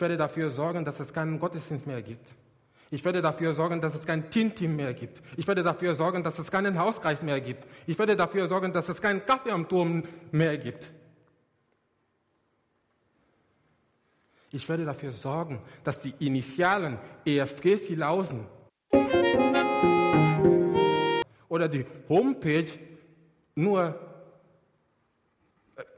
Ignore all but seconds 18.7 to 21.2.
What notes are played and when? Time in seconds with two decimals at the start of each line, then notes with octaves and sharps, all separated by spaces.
18.93 C#4 G#4
19.08 F4 C5
19.22 A#4
19.34 C4
19.38 G#4
19.54 C#4 F4 G#4
19.83 F3
20.13 D#3
20.37 G3
20.44 F3
20.74 G3 A#4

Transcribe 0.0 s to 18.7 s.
werde dafür sorgen, dass es keinen Gottesdienst mehr gibt. Ich werde dafür sorgen, dass es kein Team-Team mehr gibt. Ich werde dafür sorgen, dass es keinen Hauskreis mehr gibt. Ich werde dafür sorgen, dass es keinen Kaffee am Turm mehr gibt. Ich werde dafür sorgen, dass die Initialen EFG Silausen